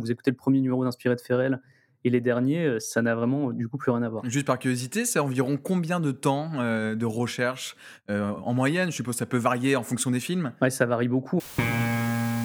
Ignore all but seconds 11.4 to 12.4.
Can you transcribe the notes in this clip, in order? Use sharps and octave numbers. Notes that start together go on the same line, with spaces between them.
A#2